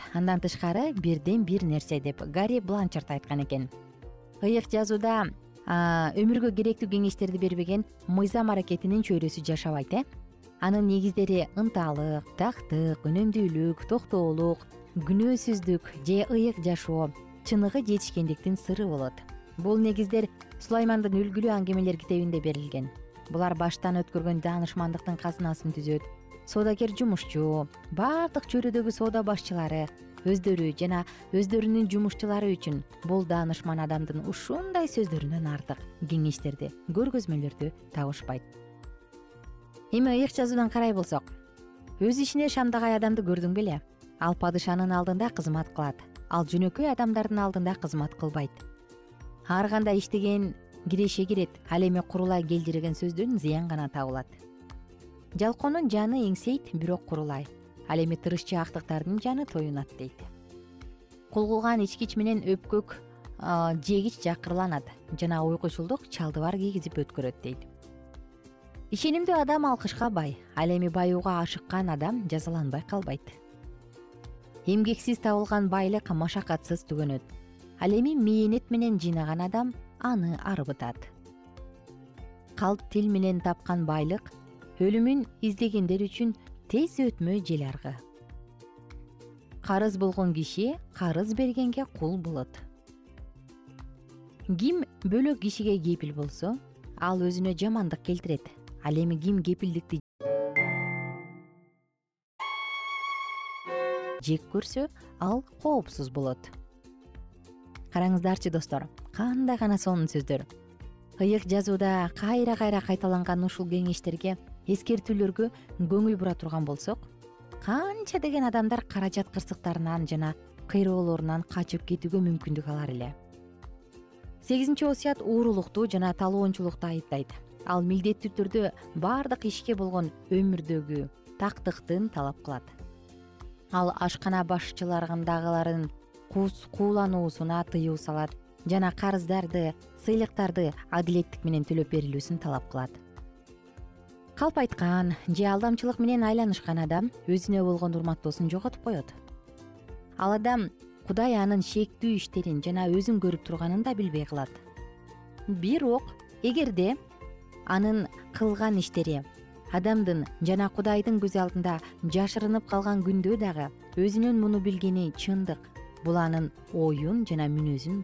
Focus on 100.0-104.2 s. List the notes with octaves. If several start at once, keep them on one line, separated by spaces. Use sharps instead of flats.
D3 C#5
C3 D#3 F3 C7
C#6
F#4 C5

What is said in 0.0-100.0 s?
Андан тышкары бирден бир нерсе деп гарри бланчард айткан экен. Ыйык жазууда өмүргө керектүү кеңештерди бербеген мыйзам аракетинин чөйрөсү жашабайт э? Анын негиздери ынталык тактык үнөмдүүлүк токтоолук күнөөсүздүк же ыйык жашоо чыныгы жетишкендиктин сыры болот. Бул негиздер сулаймандын үлгүлүү аңгемелер китебинде берилген. Булар баштан өткөргөн даанышмандыктын казынасын түзөт. Соодагер жумушчу баардык чөйрөдөгү соода башчылары өздөрү жана өздөрүнүн жумушчулары үчүн бул даанышман адамдын ушундай сөздөрүнөн артык кеңештерди көргөзмөлөрдү табышпайт. Эми ыйык жазуудан карай болсок өз ишине шамдагай адамды көрдүң беле. Ал падышанын алдында кызмат кылат ал жөнөкөй адамдардын алдында кызмат кылбайт. Ар кандай иштеген киреше кирет ал эми курулай келжиреген сөздөн зыян гана табылат. Жалкоонун жаны эңсейт бирок курулай. Ал эми тырышчы актыктардын жаны тоюнат дейт. Кул кылган ичкич менен өпкөк жегич жакырланат жана уйкучулдук чалды бар кийгизип өткөрөт дейт. Ишенимдүү адам алкышка бай ал эми баюуга ашыккан адам жазаланбай калбайт эмгексиз табылган байлык машакатсыз түгөнөт. Ал эми мээнет менен жыйнаган адам аны арбытат калп тил менен тапкан байлык өлүмүн издегендер үчүн тез өтмө жел аргы. Карыз болгон киши карыз бергенге кул болот. Ким бөлөк кишиге кепил болсо ал өзүнө жамандык келтирет. Ал эми ким кепилдикти